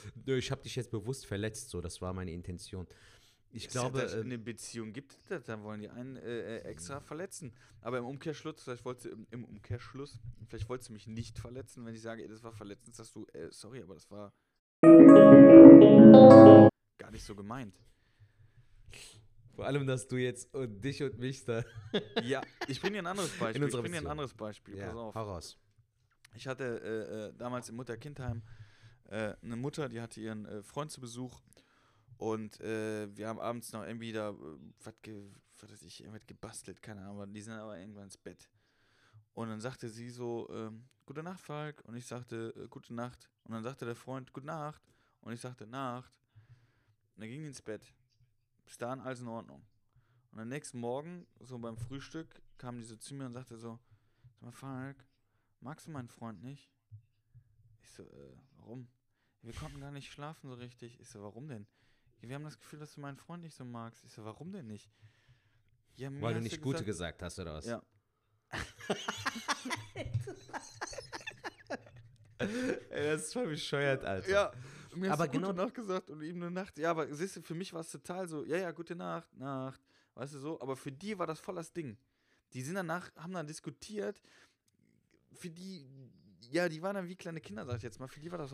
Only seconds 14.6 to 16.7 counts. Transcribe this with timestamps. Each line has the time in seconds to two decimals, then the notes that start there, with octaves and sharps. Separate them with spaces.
14.83 E3 D#5
15.00 C#3
15.09 C#5
15.16 G#3
15.32 C#3
15.49 E3
15.65 C#3
15.81 G#3
15.98 A2
16.14 C4
16.30 E4 C#5
16.46 G#3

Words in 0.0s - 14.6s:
Nö, ich habe dich jetzt bewusst verletzt, so. Das war meine Intention. Ich das glaube. Ja, eine Beziehung gibt es das, dann wollen die einen äh, äh, extra verletzen. Aber im Umkehrschluss, vielleicht wollte im, im Umkehrschluss, vielleicht wolltest du mich nicht verletzen, wenn ich sage, ey, das war verletzend, sagst du, äh, sorry, aber das war